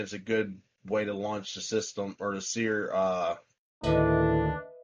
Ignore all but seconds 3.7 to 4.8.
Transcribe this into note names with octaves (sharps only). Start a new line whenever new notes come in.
D2 A2 D#3 D4 B4 D#5 E5